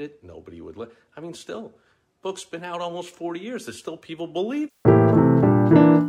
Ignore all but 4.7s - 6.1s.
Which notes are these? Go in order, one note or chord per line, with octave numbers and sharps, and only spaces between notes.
A2 E3 A#3 E4 G4
C3 E3 A3
A#2 G3 D4 G4
E3 A#3 D4